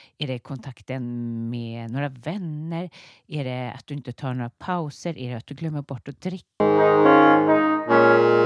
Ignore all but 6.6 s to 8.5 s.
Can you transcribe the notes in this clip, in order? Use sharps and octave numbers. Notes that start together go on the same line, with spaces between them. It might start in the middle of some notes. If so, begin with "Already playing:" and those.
Already playing: G#2 D#3 G#3
D#4
C#4 F4
D#4
A#2 G#3 C#4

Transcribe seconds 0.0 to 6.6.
Är det kontakten med några vänner? Är det att du inte tar några pauser? Är det att du glömmer bort att dricka?